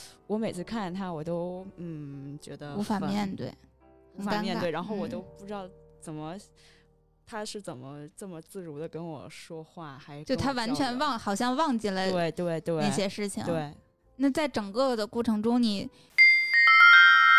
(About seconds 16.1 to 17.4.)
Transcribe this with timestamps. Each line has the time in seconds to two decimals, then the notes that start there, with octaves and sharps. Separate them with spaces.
16.18 C7
16.54 A#6
16.67 E6
16.80 F6
16.93 G6